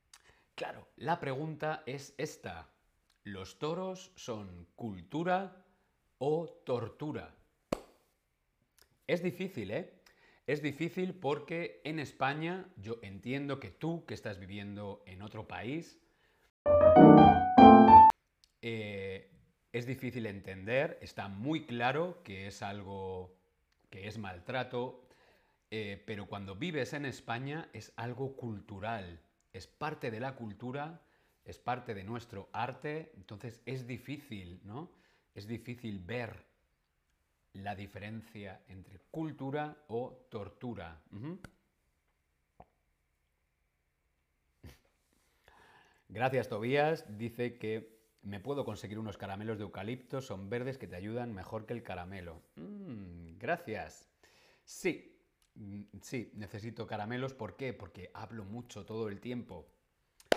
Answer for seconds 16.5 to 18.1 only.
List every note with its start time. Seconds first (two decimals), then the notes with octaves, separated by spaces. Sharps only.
16.66 D5
16.81 D#5
16.96 D#3 F#3 A3 D4 F#5
17.17 G5
17.27 F#5
17.57 A#2 A3 C4 G5
17.88 A5